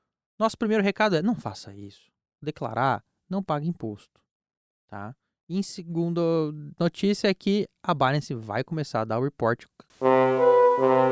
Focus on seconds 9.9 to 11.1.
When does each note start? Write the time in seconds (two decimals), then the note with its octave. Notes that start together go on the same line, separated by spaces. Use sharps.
10.02 C3
10.39 B4
10.78 C3